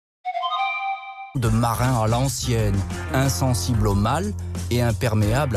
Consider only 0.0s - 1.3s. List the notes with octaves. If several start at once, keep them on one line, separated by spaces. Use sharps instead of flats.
F#5
F5
C6
D#6
G5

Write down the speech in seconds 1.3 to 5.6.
de marin à l'ancienne, insensible au mal et imperméable